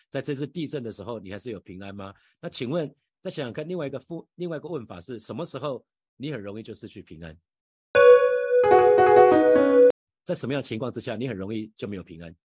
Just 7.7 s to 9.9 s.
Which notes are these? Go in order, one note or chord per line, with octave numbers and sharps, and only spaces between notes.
B4 C#5
G#4
F#4
G#4
F#4
G#4
F#4
D#4
C#4